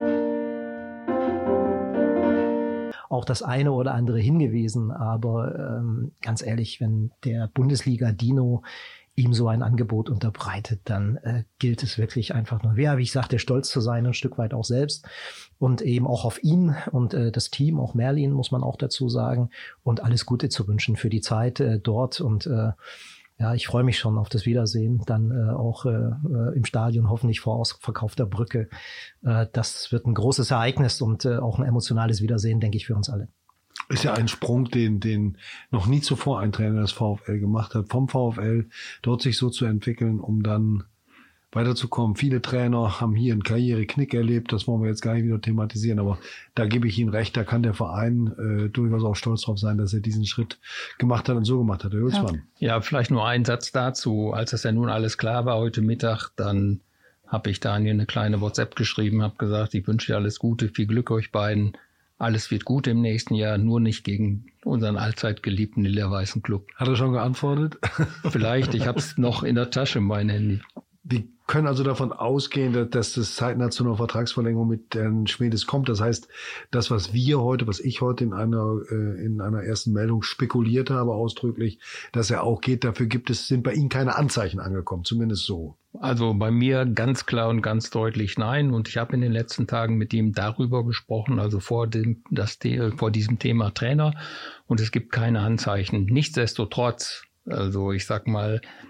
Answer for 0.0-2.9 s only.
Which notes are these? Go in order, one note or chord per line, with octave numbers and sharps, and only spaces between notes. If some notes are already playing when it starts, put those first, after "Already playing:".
Already playing: A#3 D4
C4 F4
C4 F4
G3 C4
G3 C4
A#3 D4
F4
A#3 D4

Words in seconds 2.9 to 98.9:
auch das eine oder andere hingewiesen. Aber ähm, ganz ehrlich, wenn der Bundesliga Dino ihm so ein Angebot unterbreitet, dann äh, gilt es wirklich einfach nur, ja, wie ich sagte, stolz zu sein, ein Stück weit auch selbst und eben auch auf ihn und äh, das Team, auch Merlin muss man auch dazu sagen und alles Gute zu wünschen für die Zeit äh, dort und äh, ja, ich freue mich schon auf das Wiedersehen, dann äh, auch äh, äh im Stadion, hoffentlich vor ausverkaufter Brücke. Äh, das wird ein großes Ereignis und äh, auch ein emotionales Wiedersehen, denke ich, für uns alle. Ist ja ein Sprung, den, den noch nie zuvor ein Trainer des VfL gemacht hat, vom VfL dort sich so zu entwickeln, um dann weiterzukommen. Viele Trainer haben hier einen Karriereknick erlebt, das wollen wir jetzt gar nicht wieder thematisieren, aber da gebe ich Ihnen recht, da kann der Verein äh, durchaus auch stolz drauf sein, dass er diesen Schritt gemacht hat und so gemacht hat. Herr Hülsmann. Ja. vielleicht nur ein Satz dazu. Als das ja nun alles klar war heute Mittag, dann habe ich Daniel eine kleine WhatsApp geschrieben, habe gesagt, ich wünsche dir alles Gute, viel Glück euch beiden alles wird gut im nächsten Jahr, nur nicht gegen unseren allzeit geliebten lila-weißen Club. Hat er schon geantwortet? Vielleicht, ich habe es noch in der Tasche, mein Handy. Wir können also davon ausgehen, dass das zeitnah zu einer Vertragsverlängerung mit Herrn Schmedes kommt. Das heißt, das, was wir heute, was ich heute in einer, äh, in einer ersten Meldung spekuliert habe, ausdrücklich, dass er auch geht, dafür gibt es, sind bei Ihnen keine Anzeichen angekommen, zumindest so. Also bei mir ganz klar und ganz deutlich nein. Und ich habe in den letzten Tagen mit ihm darüber gesprochen, also vor dem, das, vor diesem Thema Trainer. Und es gibt keine Anzeichen. Nichtsdestotrotz, also ich sag mal,